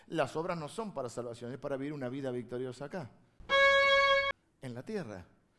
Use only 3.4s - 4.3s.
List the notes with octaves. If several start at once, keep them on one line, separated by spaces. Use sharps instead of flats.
C#5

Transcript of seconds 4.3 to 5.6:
en la tierra.